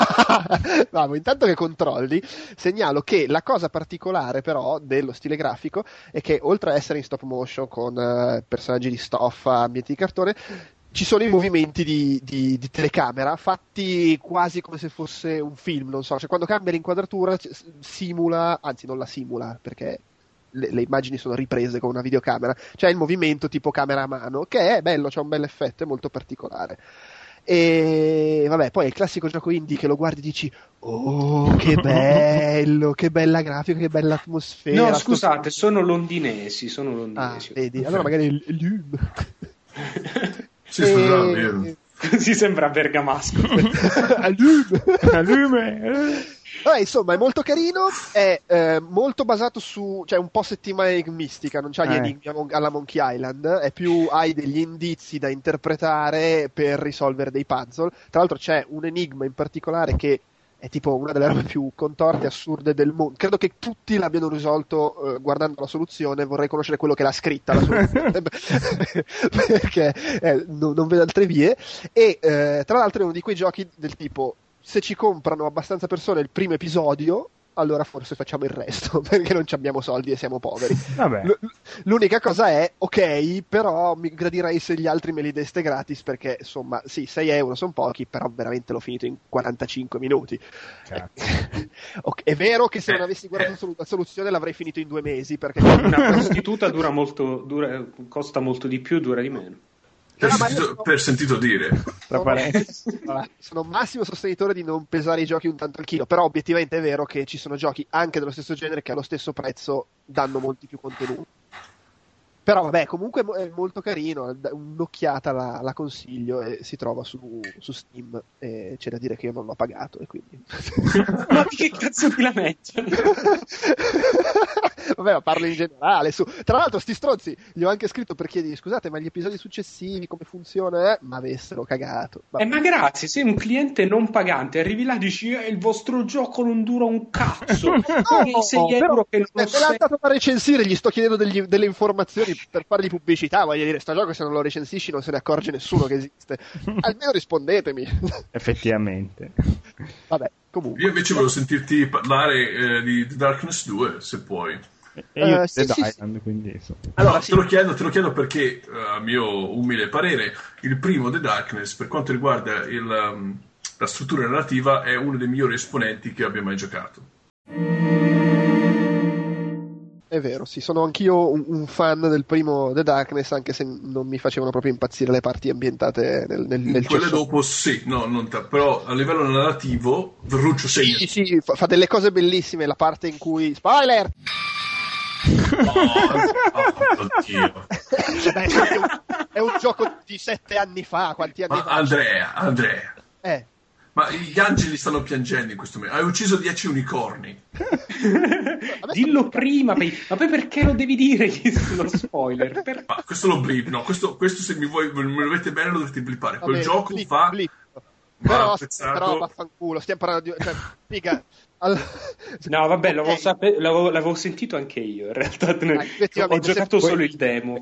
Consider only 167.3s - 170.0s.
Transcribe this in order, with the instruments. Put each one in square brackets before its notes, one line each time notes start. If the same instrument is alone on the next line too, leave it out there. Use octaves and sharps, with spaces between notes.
[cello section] E3 F3 A3 D4 D#4 A#4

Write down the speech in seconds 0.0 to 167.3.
Bravo, intanto che controlli, segnalo che la cosa particolare però dello stile grafico è che oltre a essere in stop motion con eh, personaggi di stoffa, ambienti di cartone, ci sono i movimenti di, di- di telecamera fatti quasi come se fosse un film, non so, cioè quando cambia l'inquadratura simula, anzi non la simula perché le, le immagini sono riprese con una videocamera, c'è il movimento tipo camera a mano che è bello, c'è un bel effetto, è molto particolare. E vabbè, poi è il classico gioco indie che lo guardi e dici: Oh, che bello, che bella grafica, che bella atmosfera. No, sto- scusate, sono londinesi. Sono Ah, londinesi. vedi, allora magari Lume. Sì, scusate, io- Così sembra bergamasco. Ah, Lume. Lume. Vabbè, insomma, è molto carino, è eh, molto basato su, cioè un po' settimana enigmistica, non c'ha gli Eh. enigmi alla Monkey Island, è più hai degli indizi da interpretare per risolvere dei puzzle. Tra l'altro c'è un enigma in particolare che è tipo una delle robe più contorte e assurde del mondo. Credo che tutti l'abbiano risolto eh, guardando la soluzione, vorrei conoscere quello che l'ha scritta la soluzione, perché eh, no- non vedo altre vie. E eh, tra l'altro è uno di quei giochi del tipo se ci comprano abbastanza persone il primo episodio, allora forse facciamo il resto, perché non ci abbiamo soldi e siamo poveri. Vabbè. L- l'unica cosa è, ok, però mi gradirei se gli altri me li deste gratis, perché insomma, sì, 6 euro sono pochi, però veramente l'ho finito in 45 minuti. Ok, è vero che se non avessi guardato solu- la soluzione l'avrei finito in due mesi, perché... Una prostituta dura molto, dura- costa molto di più, dura di meno. Per, sentito, sono- per sentito dire. Tra sono, parentesi. sono massimo sostenitore di non pesare i giochi un tanto al chilo, però obiettivamente è vero che ci sono giochi anche dello stesso genere che allo stesso prezzo danno molti più contenuti. Però vabbè, comunque è molto carino, un'occhiata la, la consiglio e si trova su, su Steam e c'è da dire che io non l'ho pagato e quindi... Ma che cazzo ti lamenti? Vabbè, ma parlo in generale. Su. Tra l'altro, sti stronzi gli ho anche scritto per chiedergli: scusate, ma gli episodi successivi come funziona? Eh? Ma avessero cagato. Vabbè. Eh, ma grazie, sei un cliente non pagante, arrivi là e dici eh, il vostro gioco non dura un cazzo. Paghi 6 però- euro che non l'ha sei... dato da recensire, gli sto chiedendo degli- delle informazioni per fargli pubblicità. Voglio dire, sto gioco se non lo recensisci non se ne accorge nessuno che esiste. Almeno rispondetemi. Effettivamente. Vabbè, comunque. Io invece volevo sentirti parlare eh, di The Darkness 2, se puoi. E io Eh, sì, Dead sì, Island, quindi insomma. Allora, te, lo chiedo, te lo chiedo perché, eh, a mio umile parere, il primo The Darkness, per quanto riguarda il, um, la struttura narrativa, è uno dei migliori esponenti che abbia mai giocato.